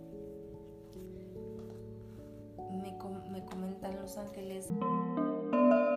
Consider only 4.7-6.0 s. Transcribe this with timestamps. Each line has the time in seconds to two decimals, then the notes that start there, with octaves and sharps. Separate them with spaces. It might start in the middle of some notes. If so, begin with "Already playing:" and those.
Already playing: F3 G#3 A#4
4.81 B3
5.17 D4
5.53 B3 D5 E5
5.71 D5 E5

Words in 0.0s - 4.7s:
ángeles